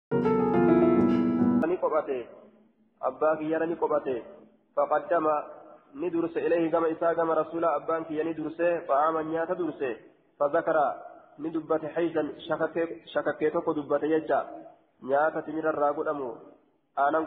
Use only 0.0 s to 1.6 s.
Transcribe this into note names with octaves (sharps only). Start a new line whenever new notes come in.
E2 C#3 F#3 A#4
A4
G#4
E2 C#3 F#3 F4
E4
E4
B1 A#2 G3 B3
A#2 G3 B3